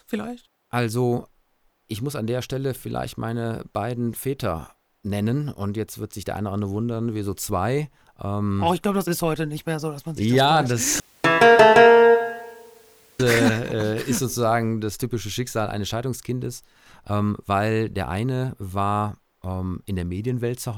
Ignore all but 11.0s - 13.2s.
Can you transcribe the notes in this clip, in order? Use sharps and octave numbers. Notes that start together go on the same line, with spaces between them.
E3
A#3
A3
A#3